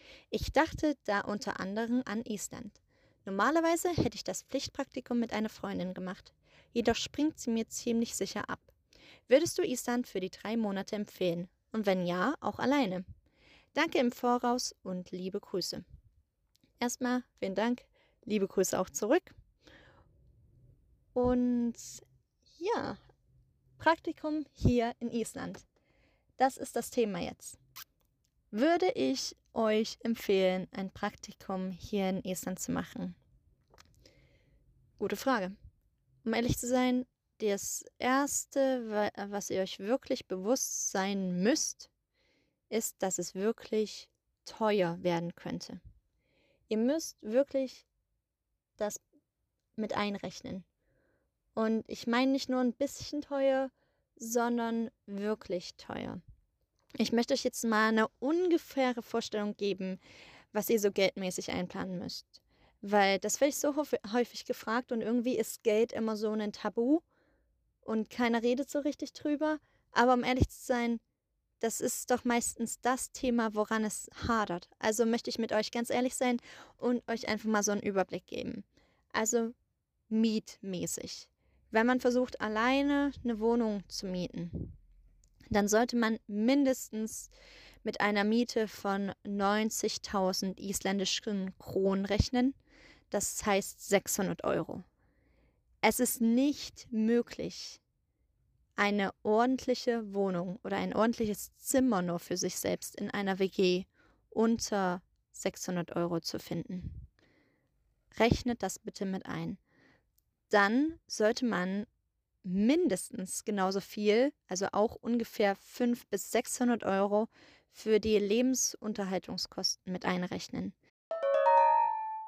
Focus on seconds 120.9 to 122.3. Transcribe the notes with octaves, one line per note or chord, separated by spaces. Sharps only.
E5
C#5
D#5
A#5
A5